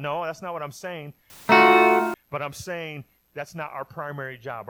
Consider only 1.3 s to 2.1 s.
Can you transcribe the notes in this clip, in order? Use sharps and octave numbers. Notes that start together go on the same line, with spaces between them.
A3 D#4 F4 F#4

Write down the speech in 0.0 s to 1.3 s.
No, that's not what I'm saying.